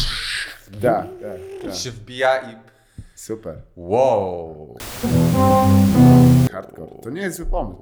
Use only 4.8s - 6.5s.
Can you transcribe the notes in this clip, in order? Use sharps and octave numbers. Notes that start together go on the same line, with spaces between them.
E2 B2 B3
G2 C4
G2
E2 C3 B3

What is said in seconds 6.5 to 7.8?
Hardcore. To nie jest zły pomysł.